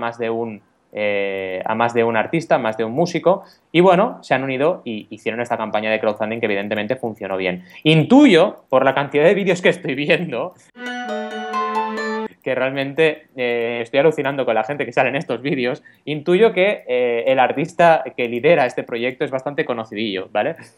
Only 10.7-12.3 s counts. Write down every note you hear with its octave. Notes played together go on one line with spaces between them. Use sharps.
B3
F#5
A3 D#5
F#5
C5
A5
D5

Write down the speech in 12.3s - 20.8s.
que realmente eh, estoy alucinando con la gente que sale en estos vídeos, intuyo que eh, el artista que lidera este proyecto es bastante conocidillo, ¿vale?